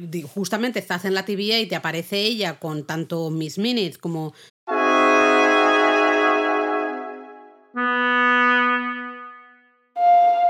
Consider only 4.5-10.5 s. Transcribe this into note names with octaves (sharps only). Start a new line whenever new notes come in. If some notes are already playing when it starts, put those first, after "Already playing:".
C4 D#4 F#4 G#4 E5 G#5
B3
F5